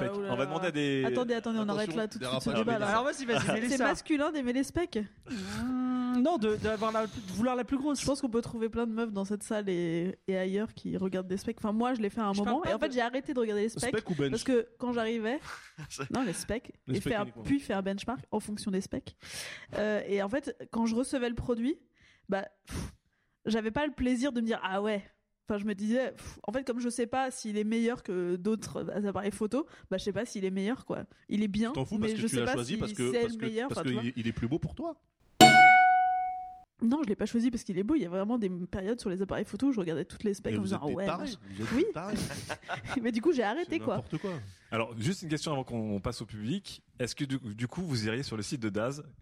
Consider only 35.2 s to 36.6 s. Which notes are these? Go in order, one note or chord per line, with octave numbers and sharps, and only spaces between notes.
F#5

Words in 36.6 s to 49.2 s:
Non, je l'ai pas choisi parce qu'il est beau. Il y a vraiment des périodes sur les appareils photo où je regardais toutes les specs Mais en disant des ouais. tarés, machin. vous êtes Oui. des tarés. Mais du coup, j'ai arrêté quoi. N'importe quoi. Alors, juste une question avant qu'on passe au public. Est-ce que du, du coup, vous iriez sur le site de Daz